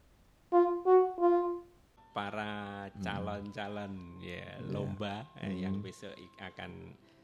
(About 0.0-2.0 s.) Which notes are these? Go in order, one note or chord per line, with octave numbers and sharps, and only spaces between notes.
F4
F#4
F4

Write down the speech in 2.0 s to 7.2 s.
para calon-calon ya lomba eh, Hmm. yang besok ik- akan